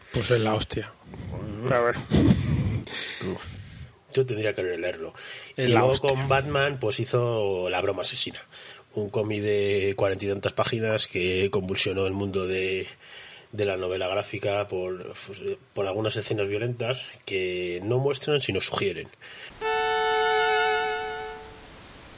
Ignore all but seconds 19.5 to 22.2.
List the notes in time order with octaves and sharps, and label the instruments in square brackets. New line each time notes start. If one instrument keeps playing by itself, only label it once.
[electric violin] A4 F#5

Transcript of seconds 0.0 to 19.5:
Pues es la hostia. A ver. Yo tendría que leerlo. Es y luego hostia. con Batman, pues hizo La broma asesina. Un cómic de cuarenta y tantas páginas que convulsionó el mundo de, de la novela gráfica por, por algunas escenas violentas que no muestran sino sugieren.